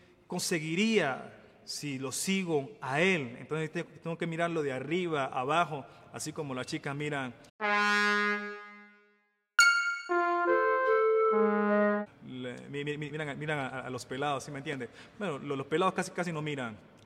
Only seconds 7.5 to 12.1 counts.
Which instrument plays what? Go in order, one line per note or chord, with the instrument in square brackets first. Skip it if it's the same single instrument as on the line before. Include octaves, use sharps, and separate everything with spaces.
[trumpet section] G#3
[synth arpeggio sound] F6 C#7
[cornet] F4
[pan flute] A4 [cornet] C5
[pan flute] A4
[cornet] G#3
[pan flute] D#5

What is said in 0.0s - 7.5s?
conseguiría si lo sigo a Él? Entonces tengo que mirarlo de arriba, abajo, así como las chicas miran,